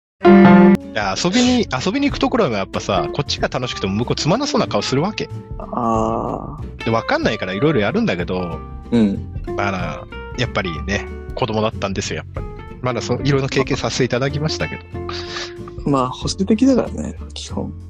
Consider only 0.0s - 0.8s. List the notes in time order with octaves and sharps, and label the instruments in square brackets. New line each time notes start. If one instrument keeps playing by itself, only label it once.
[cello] G3 [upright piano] F4
[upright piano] F3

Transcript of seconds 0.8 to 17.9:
いや、遊びに、遊びに行くところがやっぱさ、こっちが楽しくても向こうつまんなそうな顔するわけ。ああ。で、わかんないからいろいろやるんだけど、うん。まあ、やっぱりね、子供だったんですよ、やっぱり。まだそいろいろ経験させていただきましたけど。やまあ、保守的だからね、基本。